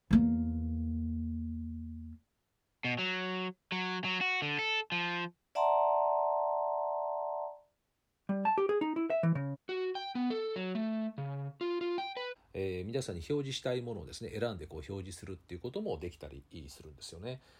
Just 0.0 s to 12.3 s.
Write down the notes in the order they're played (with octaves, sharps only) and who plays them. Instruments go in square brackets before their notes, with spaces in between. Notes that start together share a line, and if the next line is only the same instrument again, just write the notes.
[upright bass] E2 A#3
[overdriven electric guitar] B2
F#3
F#3
F#3
F#4
D3
A4
F3
[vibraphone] D5 E5 F#5 A5 A#5 C6
[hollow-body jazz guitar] G3
A5
G4
G#4
D#4
E4
E5
E3
C#3
[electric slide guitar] F#4
G5
B3
A4
F#3
A3
C#3
F4
F4
G5
B4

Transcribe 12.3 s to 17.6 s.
えー、皆さんに表示したいものをですね選んでこう表示するっていうこともできたりするんですよね。